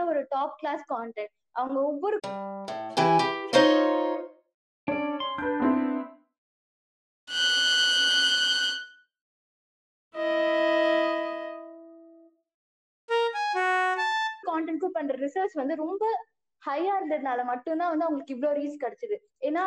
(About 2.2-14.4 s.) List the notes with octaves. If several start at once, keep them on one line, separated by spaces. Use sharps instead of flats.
G3
A2
E3 E4 G4 G#5
G4
D#4 F4 C5 C#5 D#5 F5
C#4 D4 C#5 D5
C6
D4 B4 G6
B3 C4 E4
F#6 G6
E4 D#5
A#4
G#5
F#4
A5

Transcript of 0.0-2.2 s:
ஒரு டாப் கிளாஸ் கான்டென்ட் அவங்க ஒவ்வொரு